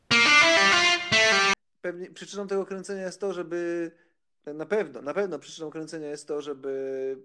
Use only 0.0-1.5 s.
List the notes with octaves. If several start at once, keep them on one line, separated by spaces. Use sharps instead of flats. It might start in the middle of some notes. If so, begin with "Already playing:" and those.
A#3
D4
E4
G3
F4
A3
G3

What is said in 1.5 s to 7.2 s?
pewnie przyczyną tego kręcenia jest to, żeby na pewno, na pewno przyczyną kręcenia jest to, żeby